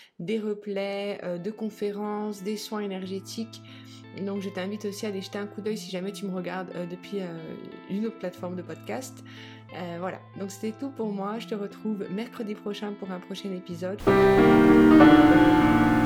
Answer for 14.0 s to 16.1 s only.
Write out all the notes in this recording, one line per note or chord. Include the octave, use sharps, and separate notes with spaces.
C3 G3 G4
D#3 A#3
D#3 A#3
D#4
A#2 D3 D4
F3
A#2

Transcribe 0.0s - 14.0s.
des replays euh, de conférences, des soins énergétiques. Donc je t'invite aussi à aller jeter un coup d'œil si jamais tu me regardes euh, depuis une autre plateforme de podcast. voilà, donc c'était tout pour moi. Je te retrouve mercredi prochain pour un prochain épisode.